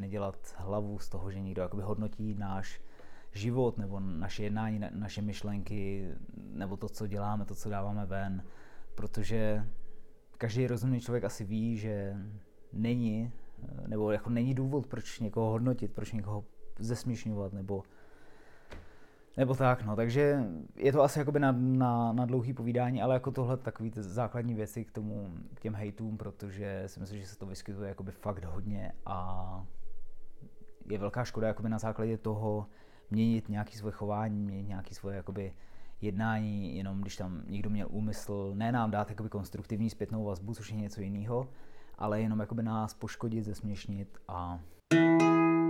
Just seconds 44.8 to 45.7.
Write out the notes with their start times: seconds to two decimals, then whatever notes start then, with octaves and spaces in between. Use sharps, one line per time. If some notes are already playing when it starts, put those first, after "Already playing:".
44.91 E3
45.20 G#4